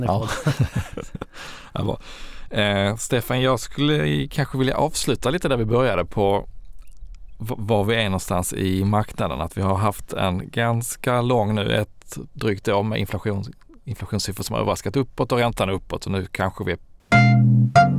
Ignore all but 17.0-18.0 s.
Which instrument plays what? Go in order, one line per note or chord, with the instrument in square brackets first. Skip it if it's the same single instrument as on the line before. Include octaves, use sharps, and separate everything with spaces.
[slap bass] B2 G#3 C#4 [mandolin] F5
[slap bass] C#3 F#3 B3 [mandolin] F5